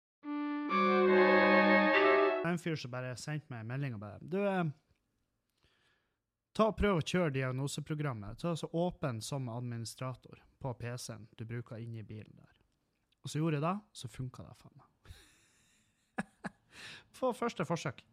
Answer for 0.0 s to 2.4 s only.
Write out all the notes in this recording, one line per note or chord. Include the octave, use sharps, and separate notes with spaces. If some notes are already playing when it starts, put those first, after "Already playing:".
D4
G3 F#4 C5 C#5 D6
D#4 C#5 G#5 A5
F#4 G4 E5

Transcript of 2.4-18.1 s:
det en fyr som bare sendte meg en melding og bare Du, eh, ta og prøv å kjøre diagnoseprogrammet. Ta så Åpen som administrator på PC-en du bruker inni bilen der. Og så gjorde jeg det, så funka det faen meg. på første forsøk.